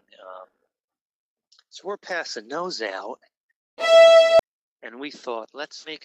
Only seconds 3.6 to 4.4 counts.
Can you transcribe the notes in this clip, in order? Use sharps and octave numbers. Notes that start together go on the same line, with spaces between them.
E5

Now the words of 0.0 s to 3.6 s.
Um, so we're passing those out,